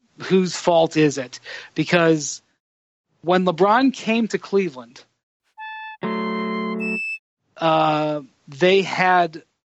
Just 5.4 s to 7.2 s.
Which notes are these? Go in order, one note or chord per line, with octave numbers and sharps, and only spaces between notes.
A5
F#3 A3 C6
E7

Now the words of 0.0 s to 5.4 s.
whose fault is it because when LeBron came to Cleveland